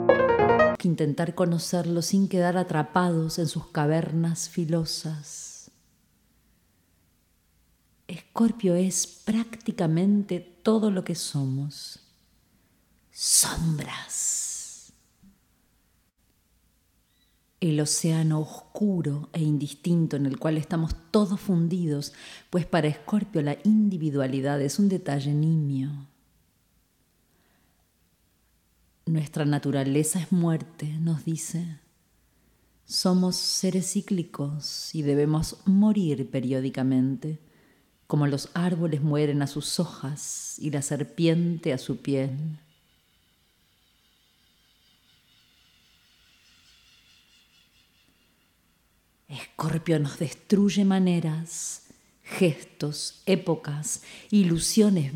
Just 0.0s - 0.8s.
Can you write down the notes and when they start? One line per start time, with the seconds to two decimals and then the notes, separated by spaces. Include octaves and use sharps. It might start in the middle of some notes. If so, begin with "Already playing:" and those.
Already playing: A#2 F3
0.09 C#5
0.19 C5
0.29 A#4
0.39 A#2 F3 G#4
0.49 A#4
0.59 D#5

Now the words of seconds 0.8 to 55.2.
que intentar conocerlo sin quedar atrapados en sus cavernas filosas. Escorpio es prácticamente todo lo que somos. Sombras. el océano oscuro e indistinto en el cual estamos todos fundidos, pues para Escorpio la individualidad es un detalle nimio. Nuestra naturaleza es muerte, nos dice. Somos seres cíclicos y debemos morir periódicamente, como los árboles mueren a sus hojas y la serpiente a su piel. Escorpio nos destruye maneras, gestos, épocas, ilusiones,